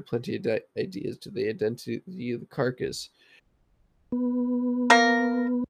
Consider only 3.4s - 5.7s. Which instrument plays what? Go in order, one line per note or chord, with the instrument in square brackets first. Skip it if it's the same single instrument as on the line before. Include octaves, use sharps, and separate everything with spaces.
[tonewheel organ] B3
[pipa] A#3 A#4